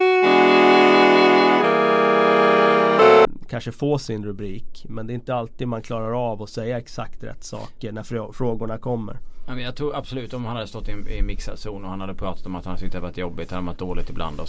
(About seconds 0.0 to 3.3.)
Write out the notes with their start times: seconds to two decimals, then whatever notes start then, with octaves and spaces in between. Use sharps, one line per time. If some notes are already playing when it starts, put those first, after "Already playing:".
Already playing: F#4
0.23 E3 G#3 B3 D4
1.60 E3 G3 A#3 G#4
2.98 A#2 F#3 A3 C4 A4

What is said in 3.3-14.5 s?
kanske få sin rubrik. Men det är inte alltid man klarar av att säga exakt rätt saker när frågorna kommer. Jag tror absolut om han hade stått i en, i en mixad zon och han hade pratat om att han tyckte det varit jobbigt, han hade mått dåligt ibland och